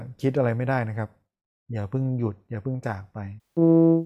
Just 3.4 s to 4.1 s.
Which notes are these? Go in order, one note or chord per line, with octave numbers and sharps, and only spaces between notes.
E3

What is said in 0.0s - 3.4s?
คิดอะไรไม่ได้นะครับอย่าเพิ่งหยุด อย่าเพิ่งจากไป